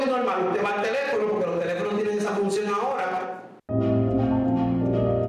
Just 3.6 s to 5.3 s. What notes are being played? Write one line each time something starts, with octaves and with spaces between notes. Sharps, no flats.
A2 G3 C4 D#5
D#5
A#2 A3 C4 F5
G5
A5
A#2 F3 A3 C4 F5
A#2 G3 A#3 D5
D#5
F5